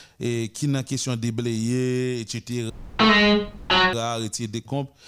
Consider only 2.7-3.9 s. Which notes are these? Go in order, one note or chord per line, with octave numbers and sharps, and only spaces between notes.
A3
G#3
F#3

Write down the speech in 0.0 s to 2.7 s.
et qui dans question déblayer, etc.,